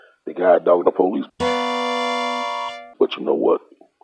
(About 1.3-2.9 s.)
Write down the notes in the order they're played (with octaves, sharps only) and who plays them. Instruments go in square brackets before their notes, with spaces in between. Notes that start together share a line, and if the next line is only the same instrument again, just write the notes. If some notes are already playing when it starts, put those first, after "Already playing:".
[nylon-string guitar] B3 [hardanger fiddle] D5 F5 [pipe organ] A#5 B5 C#6